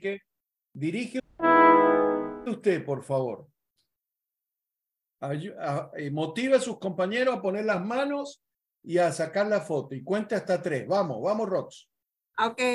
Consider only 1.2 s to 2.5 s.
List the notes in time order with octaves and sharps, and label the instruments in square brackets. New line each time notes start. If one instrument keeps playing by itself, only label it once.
[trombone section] D#3 G#3 B3 E4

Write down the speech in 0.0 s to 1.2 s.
que dirige